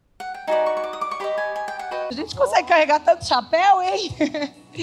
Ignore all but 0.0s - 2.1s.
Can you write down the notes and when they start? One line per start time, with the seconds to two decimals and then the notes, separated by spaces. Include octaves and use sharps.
0.20 F#5
0.34 G5
0.47 D#4 F#4 B4 D5 G#5
0.66 C#6
0.77 C#6
0.84 D6
0.93 D#6
1.01 D6
1.11 C#6
1.20 G4 B4 D#5 B5
1.38 G#5
1.56 G#5
1.68 G5
1.79 F#5
1.91 F#4 B4 D#5 G5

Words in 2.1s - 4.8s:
A gente consegue carregar tanto chapéu, hein?